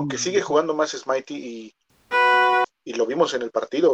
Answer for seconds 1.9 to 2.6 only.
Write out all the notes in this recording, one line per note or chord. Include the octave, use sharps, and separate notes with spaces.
F#4 B4